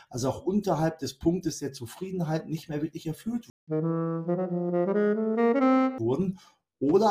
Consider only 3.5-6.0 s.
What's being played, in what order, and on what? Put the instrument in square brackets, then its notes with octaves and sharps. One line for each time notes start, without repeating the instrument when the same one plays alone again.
[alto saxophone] D#3
E3
F3
F#3
F3
F3
G3
G#3
A3
A#3
C#4
C4